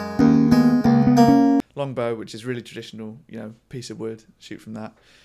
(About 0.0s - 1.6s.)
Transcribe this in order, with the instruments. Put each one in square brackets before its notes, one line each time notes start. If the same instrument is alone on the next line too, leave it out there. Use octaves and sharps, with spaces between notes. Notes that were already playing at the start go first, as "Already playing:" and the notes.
Already playing: [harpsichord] F#2 G#3
[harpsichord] D#2 [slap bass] C#4
[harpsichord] G#3 [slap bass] B3
[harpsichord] C#2 [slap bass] A#3
[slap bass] B3
[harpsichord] A#3
[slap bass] C#4